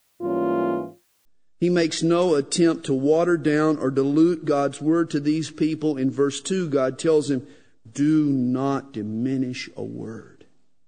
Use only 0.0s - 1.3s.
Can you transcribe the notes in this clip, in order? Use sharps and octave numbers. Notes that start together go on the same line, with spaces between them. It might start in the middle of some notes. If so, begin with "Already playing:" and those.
G#2 E3 G3 A#3 C#4 F4